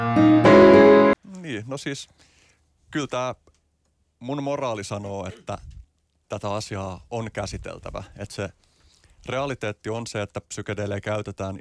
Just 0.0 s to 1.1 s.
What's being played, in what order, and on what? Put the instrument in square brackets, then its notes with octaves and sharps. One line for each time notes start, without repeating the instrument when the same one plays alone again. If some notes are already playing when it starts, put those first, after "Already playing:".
Already playing: [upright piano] A#2
[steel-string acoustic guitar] D#4
[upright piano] E3 G#3 C#4 E4 [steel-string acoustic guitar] F#4
[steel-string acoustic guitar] G#4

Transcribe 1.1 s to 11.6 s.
Niin, no siis kyllä tämä mun moraali sanoo, että tätä asiaa on käsiteltävä. Että se realiteetti on se, että psykedeelejä käytetään